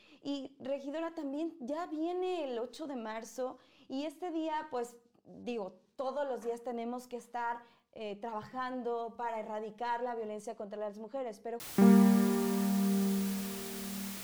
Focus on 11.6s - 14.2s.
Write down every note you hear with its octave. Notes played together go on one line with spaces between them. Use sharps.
G3 A#3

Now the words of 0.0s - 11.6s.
Y regidora, también ya viene el 8 de marzo y este día, pues digo, todos los días tenemos que estar eh, trabajando para erradicar la violencia contra las mujeres, pero